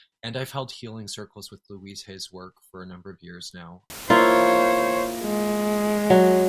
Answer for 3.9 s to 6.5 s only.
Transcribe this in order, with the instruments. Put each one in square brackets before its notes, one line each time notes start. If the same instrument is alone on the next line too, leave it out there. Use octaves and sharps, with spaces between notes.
[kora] A#3 E4 F4 [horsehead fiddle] C5 C#5
[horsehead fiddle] G#3
[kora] F#3